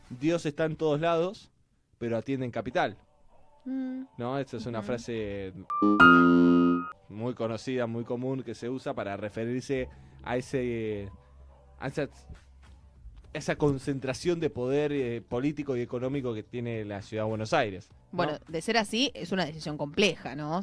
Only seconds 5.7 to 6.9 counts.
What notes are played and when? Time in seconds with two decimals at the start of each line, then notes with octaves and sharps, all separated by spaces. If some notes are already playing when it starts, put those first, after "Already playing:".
Already playing: D6
5.82 G#2
5.99 F2 D#6 F6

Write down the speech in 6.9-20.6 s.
muy conocida, muy común que se usa para referirse a ese a esa, esa concentración de poder eh, político y económico que tiene la ciudad de Buenos Aires. ¿no? Bueno, de ser así, es una decisión compleja, ¿no?